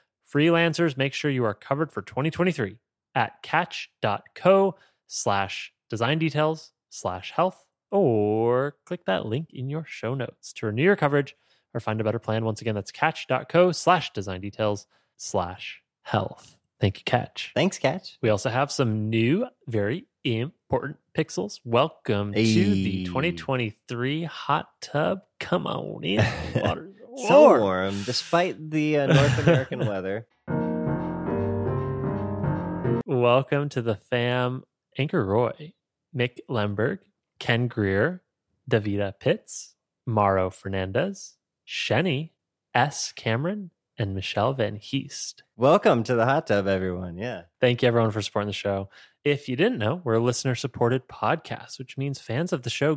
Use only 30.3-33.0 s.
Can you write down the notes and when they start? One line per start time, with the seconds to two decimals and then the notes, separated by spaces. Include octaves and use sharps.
30.48 F2 D#3 A#3 D#4
30.86 F1 F2 D#3
31.26 G#1 G2 G3 A#3
31.65 C#2 C3 G3 C4
32.03 G2 D#3 G#3
32.43 F1 F2 D#3
32.84 C3 F3 A#3